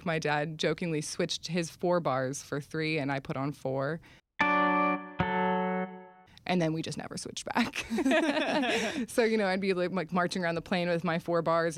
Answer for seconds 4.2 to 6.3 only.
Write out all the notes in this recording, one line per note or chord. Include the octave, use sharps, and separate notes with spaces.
F#3 D4 D5 A5
F#3 A4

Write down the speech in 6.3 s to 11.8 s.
and then we just never switched back. so you know, I'd be like, like marching around the plane with my four bars,